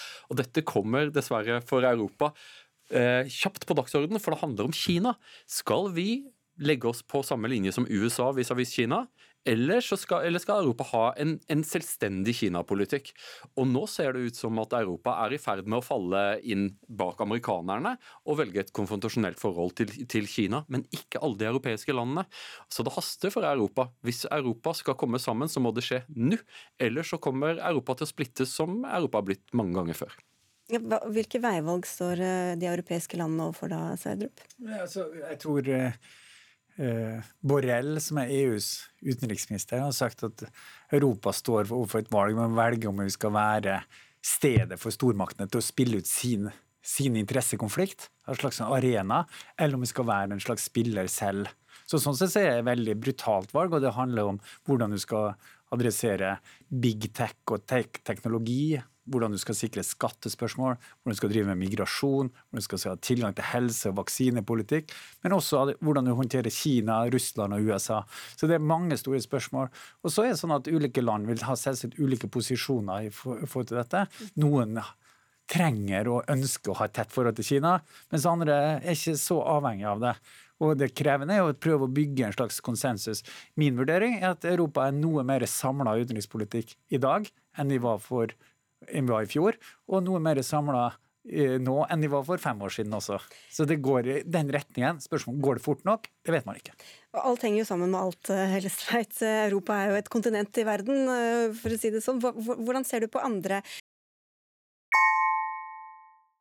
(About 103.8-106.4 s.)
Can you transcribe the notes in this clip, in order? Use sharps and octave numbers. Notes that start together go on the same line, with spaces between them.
A5 C6 A#6 C#7